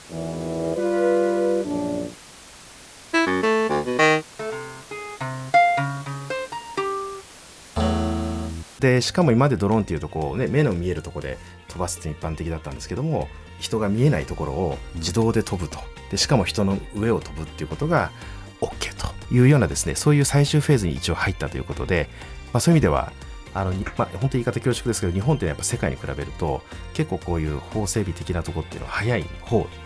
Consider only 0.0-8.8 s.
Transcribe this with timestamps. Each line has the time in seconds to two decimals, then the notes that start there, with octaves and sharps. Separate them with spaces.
0.10 G#1 E2 E3
0.76 G3 F4 B4 D5
1.65 A#1 F#2 D4
3.14 E4
3.26 F#2
3.43 A3
3.69 D2
3.86 B2
3.99 D#3
4.39 A3
4.52 C3
4.91 G#4
5.21 C3
5.54 F5
5.77 C#3
6.06 C#3
6.30 C5
6.52 A#5
6.77 G4
7.76 E2 A2 F#3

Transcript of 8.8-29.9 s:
でしかも今までドローンっていうとこう、ね、目の見えるところで飛ばすって一般的だったんですけども人が見えないところを自動で飛ぶと。でしかも人の上を飛ぶっていうことが OK というようなですねそういう最終フェーズに一応入ったということで、まあ、そういう意味ではあのにまあ、本当に言い方恐縮ですけど日本ってやっぱ世界に比べると結構こういう法整備的なところっていうのは早い方